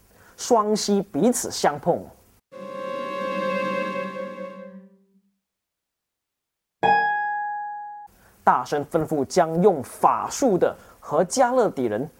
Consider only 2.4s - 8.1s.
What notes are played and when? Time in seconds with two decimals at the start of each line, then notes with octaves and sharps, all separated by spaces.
2.57 G3 C5 C#5
6.83 G#5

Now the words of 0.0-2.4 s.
双膝彼此相碰，